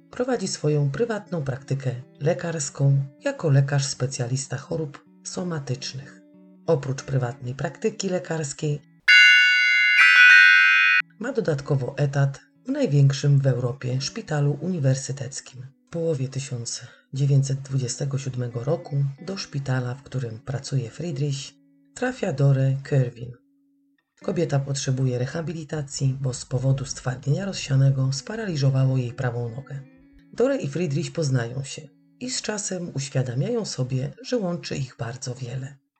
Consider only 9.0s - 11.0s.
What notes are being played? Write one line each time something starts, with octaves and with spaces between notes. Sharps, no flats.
F#6 G#6 A6 C7 C#7 F7
E6 G6 B6 D7 D#7 F7
F#6 D7 D#7
G6 A#6